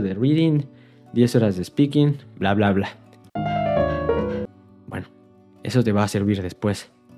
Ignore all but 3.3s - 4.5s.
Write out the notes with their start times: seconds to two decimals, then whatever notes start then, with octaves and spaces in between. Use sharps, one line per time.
3.35 G#2 D#3 F5
3.46 F5
3.56 E5
3.66 D5
3.76 D#2 D3 F3 C#5
4.09 A#4
4.17 G#2 F3 B4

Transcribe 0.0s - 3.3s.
de reading, 10 horas de speaking, bla, bla, bla.